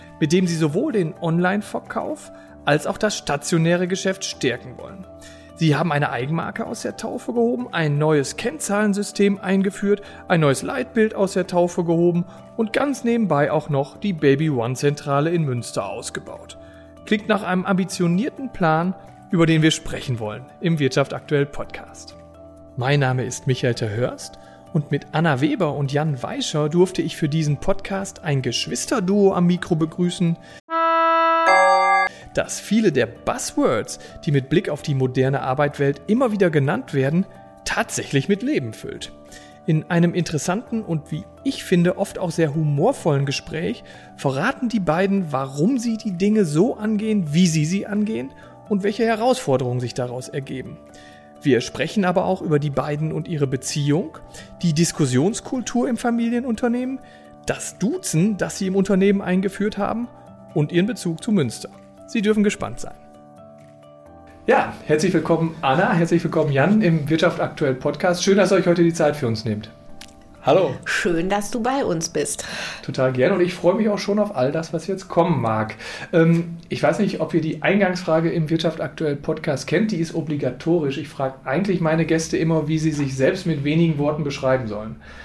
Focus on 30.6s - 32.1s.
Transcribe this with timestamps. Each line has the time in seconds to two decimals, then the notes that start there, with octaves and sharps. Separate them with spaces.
30.71 E4
31.47 F#3 G5 D6 G#6 C7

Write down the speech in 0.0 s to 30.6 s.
mit dem sie sowohl den Online-Verkauf als auch das stationäre Geschäft stärken wollen. Sie haben eine Eigenmarke aus der Taufe gehoben, ein neues Kennzahlensystem eingeführt, ein neues Leitbild aus der Taufe gehoben und ganz nebenbei auch noch die Baby One Zentrale in Münster ausgebaut. Klingt nach einem ambitionierten Plan, über den wir sprechen wollen im Wirtschaft aktuell Podcast. Mein Name ist Michael Terhörst und mit Anna Weber und Jan Weischer durfte ich für diesen Podcast ein Geschwisterduo am Mikro begrüßen,